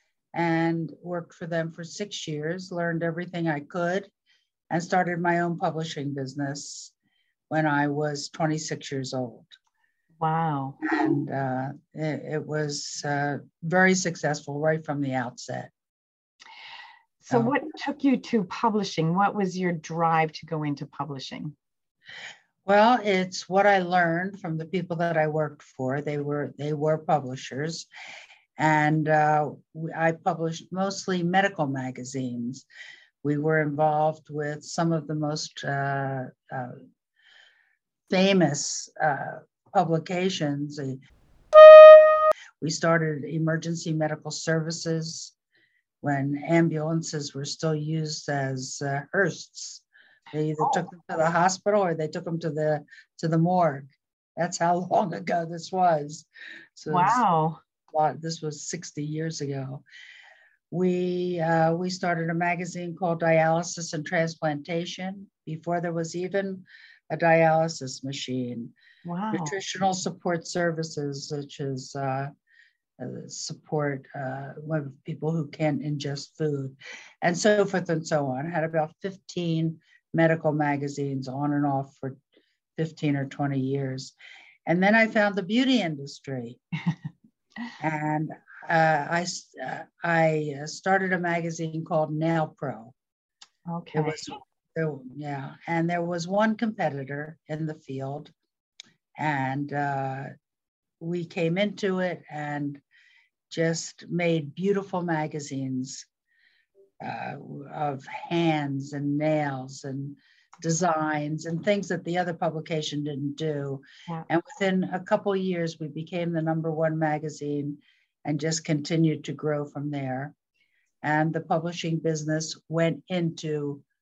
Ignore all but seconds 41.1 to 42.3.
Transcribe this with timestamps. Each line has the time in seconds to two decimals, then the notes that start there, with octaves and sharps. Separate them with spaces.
41.55 D#5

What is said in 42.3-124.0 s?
We started Emergency Medical Services when ambulances were still used as uh, hearses. They either oh. took them to the hospital or they took them to the to the morgue. That's how long ago this was. So wow. Lot, this was 60 years ago. We uh, we started a magazine called Dialysis and Transplantation before there was even a dialysis machine. Wow. Nutritional support services, such as uh, support uh, people who can't ingest food, and so forth and so on. I had about 15 medical magazines on and off for 15 or 20 years. And then I found the beauty industry. and uh, I, uh, I started a magazine called Nail Pro. Okay. Was, there, yeah. And there was one competitor in the field. And uh, we came into it and just made beautiful magazines uh, of hands and nails and designs and things that the other publication didn't do. Yeah. And within a couple years, we became the number one magazine and just continued to grow from there. And the publishing business went into